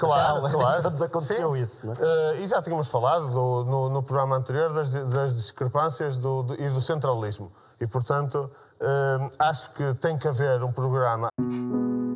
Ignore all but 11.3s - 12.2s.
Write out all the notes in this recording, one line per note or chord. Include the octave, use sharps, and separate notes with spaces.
B2
G#3 B3